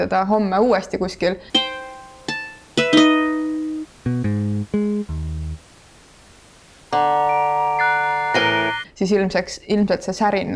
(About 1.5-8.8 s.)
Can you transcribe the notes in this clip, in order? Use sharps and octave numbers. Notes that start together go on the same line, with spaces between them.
C5 G5
A5
B4 E5
D#4 D#5
B2
G#2
G#3
D#2
D3 A#5 D6
D7
F#6 A6 C7
A2 E3 A#4 A#6 D#7 G7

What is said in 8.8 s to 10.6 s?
siis ilmseks, ilmselt see särin